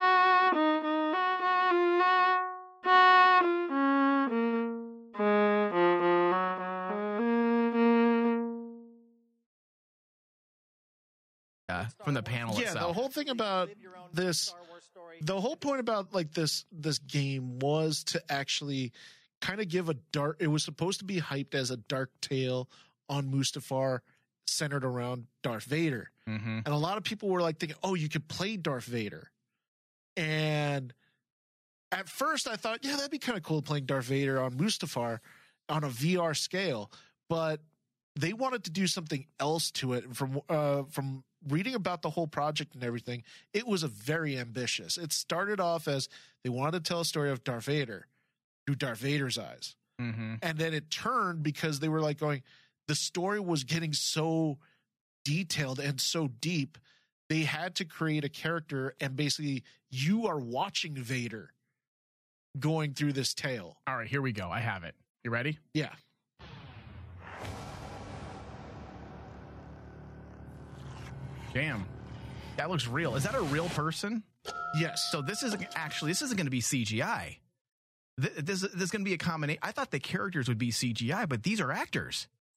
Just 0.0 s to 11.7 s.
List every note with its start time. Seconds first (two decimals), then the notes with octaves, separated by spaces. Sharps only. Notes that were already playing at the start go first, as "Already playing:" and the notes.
Already playing: F#4
0.55 D#4
0.84 D#4
1.13 F#4
1.42 F#4
1.71 F4
2.00 F#4
2.86 F#4
3.43 F4
3.72 C#4
4.30 A#3
5.17 G#3
5.74 F3
6.03 F3
6.31 F#3
6.60 F#3
6.89 G#3
7.18 A#3
7.75 A#3